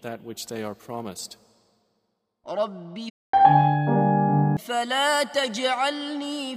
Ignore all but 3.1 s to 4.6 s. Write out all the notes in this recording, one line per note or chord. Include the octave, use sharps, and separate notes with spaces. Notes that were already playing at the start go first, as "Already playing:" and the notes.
G5
D3 G#5
G3 A#3 D4
D3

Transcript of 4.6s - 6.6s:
فلا تجعلني